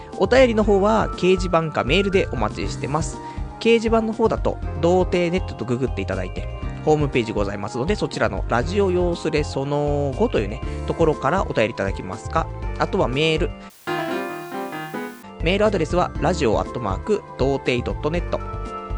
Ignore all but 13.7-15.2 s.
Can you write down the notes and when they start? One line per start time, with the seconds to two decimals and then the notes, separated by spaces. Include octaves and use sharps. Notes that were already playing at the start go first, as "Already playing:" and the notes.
13.87 D#3 F4
13.98 E4
14.08 G3 C4 F4
14.29 D#3
14.52 G3 C4
14.72 D#3
14.93 G#3 B3